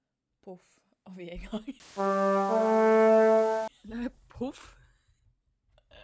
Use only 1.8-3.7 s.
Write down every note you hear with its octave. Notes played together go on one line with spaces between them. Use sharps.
G3
A3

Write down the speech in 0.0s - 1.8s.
Poff, og vi er i gang.